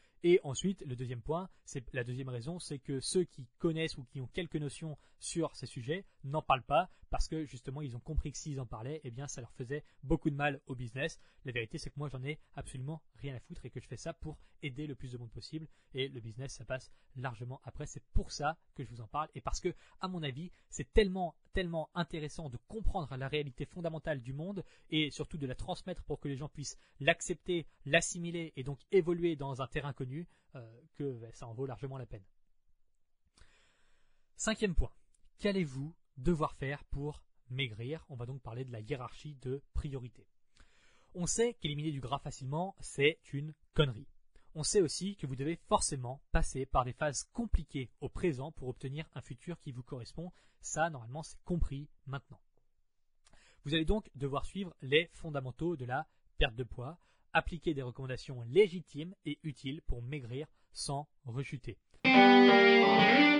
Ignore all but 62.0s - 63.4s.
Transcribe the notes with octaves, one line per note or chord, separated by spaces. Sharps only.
C4
G3 B3
G3 A#3
F#2 A3
G#3
D4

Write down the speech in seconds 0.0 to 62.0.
Et ensuite, le deuxième point, c'est la deuxième raison, c'est que ceux qui connaissent ou qui ont quelques notions sur ces sujets n'en parlent pas parce que justement ils ont compris que s'ils en parlaient, eh bien ça leur faisait beaucoup de mal au business. La vérité, c'est que moi j'en ai absolument rien à foutre et que je fais ça pour aider le plus de monde possible et le business ça passe largement après. C'est pour ça que je vous en parle et parce que, à mon avis, c'est tellement tellement intéressant de comprendre la réalité fondamentale du monde et surtout de la transmettre pour que les gens puissent l'accepter, l'assimiler et donc évoluer dans un terrain connu euh, que ben, ça en vaut largement la peine. Cinquième point. Qu'allez-vous devoir faire pour maigrir? On va donc parler de la hiérarchie de priorité. On sait qu'éliminer du gras facilement, c'est une connerie. On sait aussi que vous devez forcément passer par des phases compliquées au présent pour obtenir un futur qui vous correspond. Ça, normalement, c'est compris maintenant. Vous allez donc devoir suivre les fondamentaux de la perte de poids, appliquer des recommandations légitimes et utiles pour maigrir sans rechuter.